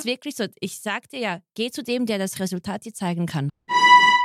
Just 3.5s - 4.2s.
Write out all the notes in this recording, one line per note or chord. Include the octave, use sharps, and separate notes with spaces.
B5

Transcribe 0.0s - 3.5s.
ist wirklich so, ich sagte ja, geh zu dem, der das Resultat dir zeigen kann.